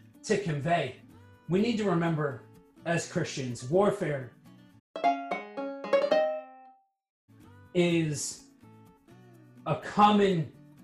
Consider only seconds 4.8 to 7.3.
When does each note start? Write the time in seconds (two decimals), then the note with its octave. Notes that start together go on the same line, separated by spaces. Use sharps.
4.96 E5
5.04 C#4 F5
5.31 G#3 F#5
5.57 C#4
5.84 G#3
5.93 C#5
6.02 D5
6.11 C4 D#5